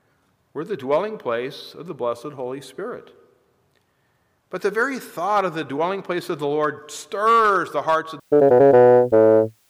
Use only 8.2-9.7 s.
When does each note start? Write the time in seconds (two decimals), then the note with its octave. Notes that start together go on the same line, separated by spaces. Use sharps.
8.32 D3
8.41 C#3
8.50 B2
8.59 C#3
8.73 B2
9.12 A2